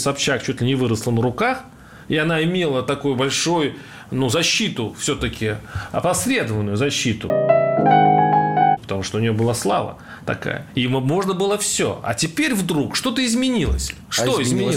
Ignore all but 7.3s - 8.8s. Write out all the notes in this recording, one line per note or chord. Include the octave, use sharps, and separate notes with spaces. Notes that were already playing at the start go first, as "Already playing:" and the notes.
Already playing: C#3 E3 G3 B3 D5 D#5
E5
D#3 G#3 C4 F5
G5
F#5
F#5
G#5
G#5
F#5
G5